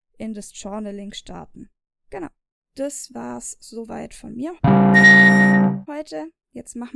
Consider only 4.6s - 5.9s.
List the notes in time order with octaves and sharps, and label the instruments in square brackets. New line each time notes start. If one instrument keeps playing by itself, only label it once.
[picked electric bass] C#3 G3
[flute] A#6